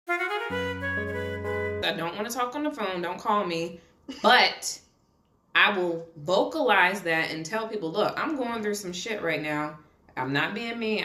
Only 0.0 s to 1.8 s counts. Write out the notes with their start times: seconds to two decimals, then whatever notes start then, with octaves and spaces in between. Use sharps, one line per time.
0.08 F4
0.18 F#4
0.29 G#4
0.39 A#4
0.50 F#2 B4
0.81 C#5
0.97 G#3
1.07 C#5
1.13 B4
1.45 G#3 B4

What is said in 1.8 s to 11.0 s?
I don't want to talk on the phone. Don't call me. But I will vocalize that and tell people, look, I'm going through some shit right now. I'm not being mean.